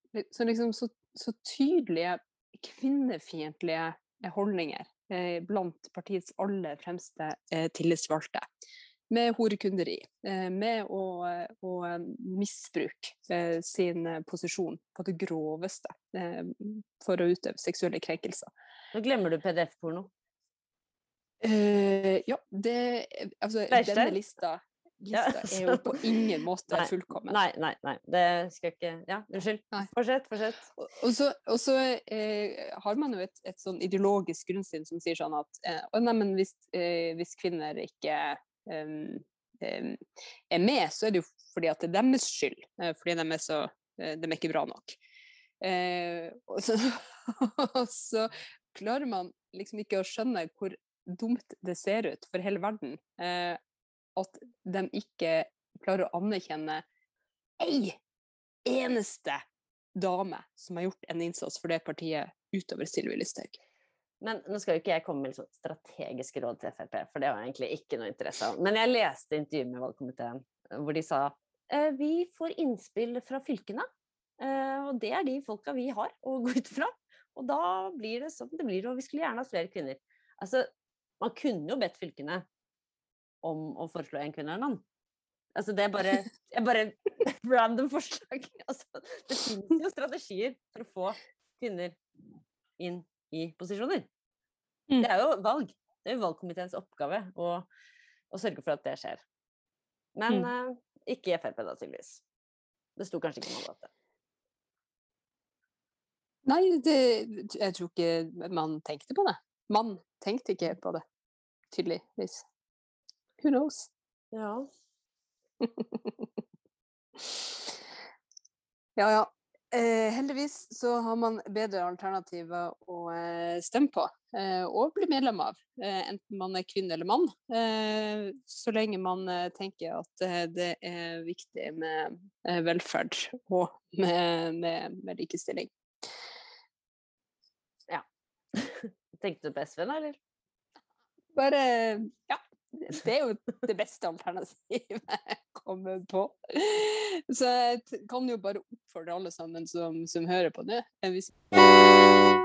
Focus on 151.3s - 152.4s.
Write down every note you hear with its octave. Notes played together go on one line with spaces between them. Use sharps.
G2 F#4 B5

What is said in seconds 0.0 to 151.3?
så, liksom, så, så tydelige kvinnefiendtlige holdninger blant partiets aller fremste eh, tillitsvalgte, med horekunderi, eh, med å, å misbruke eh, sin posisjon på det groveste eh, for å utøve seksuelle krenkelser. Nå glemmer du PDF-porno. Uh, ja, det Altså, denne lista, Ja, lista er jo på ingen måte Nei, fullkommen. Nei, nei, nei. Det skal jeg ikke Ja, unnskyld. Fortsett, fortsett. Og- Og så, og så eh, har man jo et, et sånn ideologisk grunnsyn som sier sånn at eh, nei, men hvis, eh, hvis kvinner ikke eh, er med, så er det jo fordi at det er deres skyld. Eh, fordi de er, så, eh, de er ikke bra nok. Eh, og, så, og så klarer man liksom ikke å skjønne hvor dumt det ser ut for hele verden. Eh, at de ikke klarer å anerkjenne ei eneste dame som har gjort en innsats for det partiet utover Sylvi Listhaug. Men nå skal jo ikke jeg komme med sånn strategiske råd til Frp, for det jeg egentlig ikke noe interesse av. Men jeg leste intervjuet med valgkomiteen hvor de sa eh, vi får innspill fra fylkene, eh, og det er de folka vi har å gå ut fra. Og da blir det sånn det blir, og vi skulle gjerne hatt flere kvinner. Altså, man kunne jo bedt fylkene om å foreslå en kvinne eller en mann. Altså, det er bare, er bare random forslag. Altså, det finnes jo strategier for å få kvinner inn i posisjoner. Mm. Det er jo valg. Det er jo valgkomiteens oppgave å, å sørge for at det skjer. Men eh, ikke i Frp, da, tydeligvis. Det sto kanskje ikke noe om det. Nei, det, jeg tror ikke man tenkte på det. Man tenkte ikke på det, tydeligvis. Who knows? Ja. Ja, ja. eh, heldigvis så har man bedre alternativer å eh, stemme på eh, og bli medlem av, eh, enten man er kvinne eller mann. Eh, så lenge man eh, tenker at det er viktig med velferd og med, med, med likestilling. Ja. Tenkte du på SV da, eller? Bare Ja. Det er jo det beste alternativet jeg kommer på. Så jeg kan jo bare oppfordre alle sammen som, som hører på nå, eh, hvis